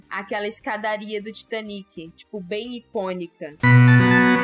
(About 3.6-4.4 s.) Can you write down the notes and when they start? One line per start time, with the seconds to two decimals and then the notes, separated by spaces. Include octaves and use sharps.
3.63 B2 B5
3.88 A5
3.99 F#3 B3
4.11 A5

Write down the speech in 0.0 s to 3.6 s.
Aquela escadaria do Titanic. Tipo, bem icônica.